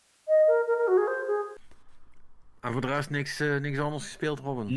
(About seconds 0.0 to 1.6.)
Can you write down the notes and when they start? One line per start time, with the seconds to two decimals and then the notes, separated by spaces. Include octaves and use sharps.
0.28 D#5
0.48 A#4
0.67 A#4
0.77 A#4
0.88 F#4
0.97 G#4
1.07 C5
1.27 G#4